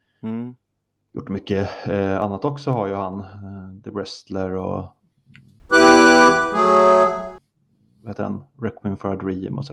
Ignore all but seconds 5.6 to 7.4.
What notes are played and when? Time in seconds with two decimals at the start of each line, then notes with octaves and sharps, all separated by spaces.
5.72 E2 E4 G4 B4 D6 F#6
6.53 F#3 A3 G#4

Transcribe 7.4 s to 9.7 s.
vad heter den? Requiem for a Dream och så.